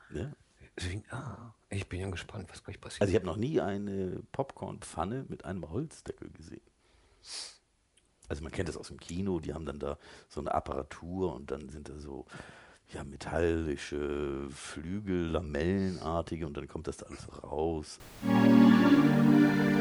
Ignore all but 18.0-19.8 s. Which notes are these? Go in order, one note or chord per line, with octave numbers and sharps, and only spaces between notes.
A#2 G3 A#3 C#4 C#5
D4 D5
D3 G3 A#3
D4 D5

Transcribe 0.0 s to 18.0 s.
Ja. Ein, ah, ich bin ja gespannt, was gleich passiert. Also ich habe noch nie eine Popcornpfanne mit einem Holzdeckel gesehen. Also man kennt das aus dem Kino, die haben dann da so eine Apparatur und dann sind da so ja, metallische Flügel, lamellenartige und dann kommt das da alles raus.